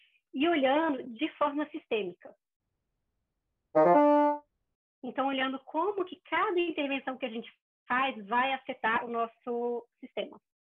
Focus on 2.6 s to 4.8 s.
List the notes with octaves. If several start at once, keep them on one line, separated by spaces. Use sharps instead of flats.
D#3
F3
D4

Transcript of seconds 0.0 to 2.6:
e olhando de forma sistêmica.